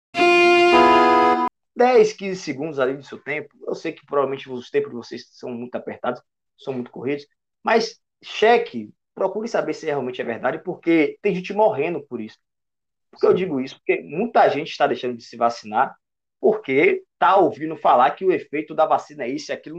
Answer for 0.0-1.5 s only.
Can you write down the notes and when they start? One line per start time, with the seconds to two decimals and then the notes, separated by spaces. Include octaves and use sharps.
0.16 F4
0.72 B3 E4 G#4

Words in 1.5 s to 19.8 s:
10, 15 segundos ali do seu tempo. Eu sei que provavelmente os tempos de vocês são muito apertados, são muito corridos, mas cheque, procure saber se realmente é verdade, porque tem gente morrendo por isso. Por que eu digo isso? Porque muita gente está deixando de se vacinar porque está ouvindo falar que o efeito da vacina é isso e aquilo.